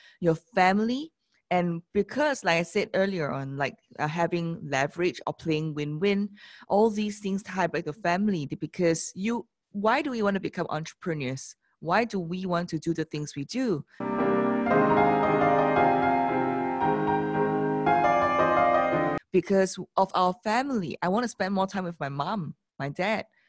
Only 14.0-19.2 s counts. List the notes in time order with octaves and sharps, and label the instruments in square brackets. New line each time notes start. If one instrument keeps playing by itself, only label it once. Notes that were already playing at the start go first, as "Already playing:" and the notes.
Already playing: [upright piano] C3 G3 A#3 D4 D5
C3 G3 A#3 D4
F5
C3 D#3 G#3 D4 C5 D#5
A#5
F5 G#5
C3 D#3 G#3 D4 D#5 G5
D5 F5
D#5 G5
C3 F3 C4 F5 G#5
F5 G#5
C3 F3 C4
D#3 G#3 C4 G5 A#5
G5 A#5
D#3 G#3 C4
F3 C4 F5 G#5
D5 F5
D5
F3 C4 C5 D#5
D5 F5
D#5 G5
D3 F3 C4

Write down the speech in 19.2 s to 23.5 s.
Because of our family. I want to spend more time with my mom, my dad